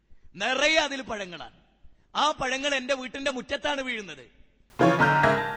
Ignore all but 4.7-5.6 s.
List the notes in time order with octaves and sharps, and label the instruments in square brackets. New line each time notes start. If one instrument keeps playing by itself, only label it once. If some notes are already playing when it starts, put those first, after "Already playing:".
[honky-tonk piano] C#3 E3 F3 F4 C#5
B1 D3 A#5 F6 G6
G#2 C#3 A#4 E5 G#6 A#6
A5